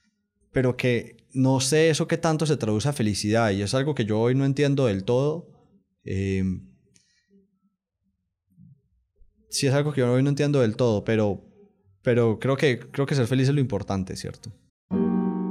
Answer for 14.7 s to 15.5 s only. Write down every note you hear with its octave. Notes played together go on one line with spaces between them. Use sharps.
F#3 A#3 D#4 G4